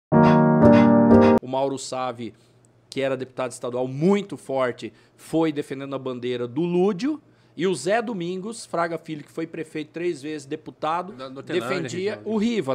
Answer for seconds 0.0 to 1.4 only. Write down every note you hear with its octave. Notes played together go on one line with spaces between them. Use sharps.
D#3 F#3 A#3
A#2 G3 A#3 D4 G4
A#3 D#4 G4 C5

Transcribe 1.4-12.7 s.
O Mauro Save, que era deputado estadual muito forte, foi defendendo a bandeira do Lúdio e o Zé Domingos, Fraga Filho, que foi prefeito três vezes, deputado, defendia o Riva